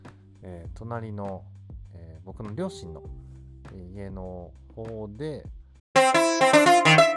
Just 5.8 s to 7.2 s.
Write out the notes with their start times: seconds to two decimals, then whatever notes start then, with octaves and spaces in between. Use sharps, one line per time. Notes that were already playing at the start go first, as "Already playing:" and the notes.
5.96 C4
6.14 E4
6.41 C4
6.53 D4
6.66 F4
6.85 D#3
6.98 E5